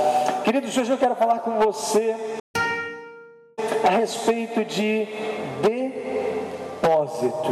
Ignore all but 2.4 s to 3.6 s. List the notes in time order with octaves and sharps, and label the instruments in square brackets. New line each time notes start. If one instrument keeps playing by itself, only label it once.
[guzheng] A#4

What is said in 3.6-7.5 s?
a respeito de depósito.